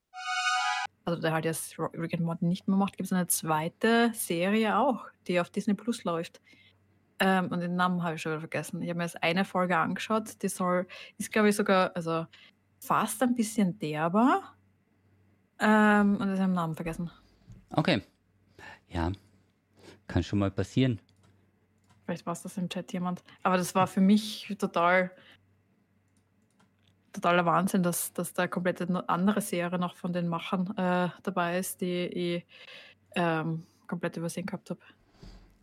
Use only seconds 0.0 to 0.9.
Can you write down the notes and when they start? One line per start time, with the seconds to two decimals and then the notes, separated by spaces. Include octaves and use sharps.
0.13 F#5 D#6 F6 F#6
0.52 G5 G#5 B5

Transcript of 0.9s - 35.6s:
also der halt jetzt Rick and Morty nicht mehr macht, gibt es eine zweite Serie auch, die auf Disney Plus läuft. Ähm, und den Namen habe ich schon wieder vergessen. Ich habe mir jetzt eine Folge angeschaut, die soll, ist glaube ich sogar, also fast ein bisschen derber. Ähm, und ich habe den Namen vergessen. Okay. Ja, kann schon mal passieren. Vielleicht war es das im Chat jemand. Aber das war für mich total totaler Wahnsinn, dass, dass da komplett eine andere Serie noch von den Machern äh, dabei ist, die ich ähm, komplett übersehen gehabt habe.